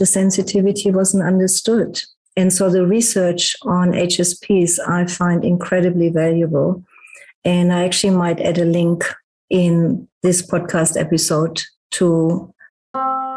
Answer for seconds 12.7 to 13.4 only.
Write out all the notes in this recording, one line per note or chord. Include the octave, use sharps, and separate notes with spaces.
C4